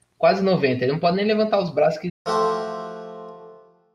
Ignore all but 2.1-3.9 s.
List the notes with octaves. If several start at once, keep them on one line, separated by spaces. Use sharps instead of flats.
F3 A3 F#4 G4 C5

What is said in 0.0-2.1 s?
quase 90. Ele não pode nem levantar os braços que.